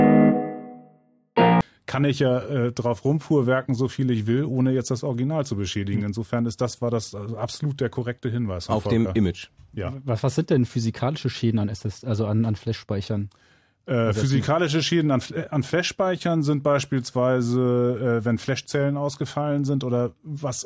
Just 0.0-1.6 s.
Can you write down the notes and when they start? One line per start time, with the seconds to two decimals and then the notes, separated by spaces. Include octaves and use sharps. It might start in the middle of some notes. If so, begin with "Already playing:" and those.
Already playing: D#3 G#3 B3
1.37 A#2 F3 A#3 A#4